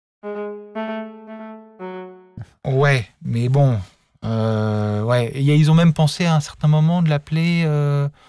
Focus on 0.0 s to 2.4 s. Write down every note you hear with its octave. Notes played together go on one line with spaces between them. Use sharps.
G#3
A3
A3
F#3